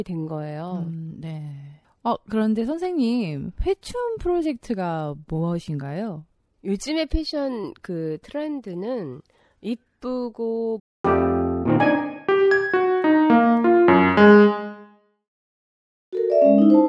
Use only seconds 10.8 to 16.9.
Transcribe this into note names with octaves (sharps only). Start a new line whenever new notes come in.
F2 A3 G4
A#2 D#3 C4
D4 D#4 D5 G#5
G4
G#6
F#4
D#4
A#3
F4
F#2
G#3
F#4 A4 A#4
D5 E5
G#3 C#4
D#4 E4
C5 A5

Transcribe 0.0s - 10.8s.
된 거예요. 음, 네. 어, 그런데 선생님, 회춘 프로젝트가 무엇인가요? 요즘의 패션 그 트렌드는 이쁘고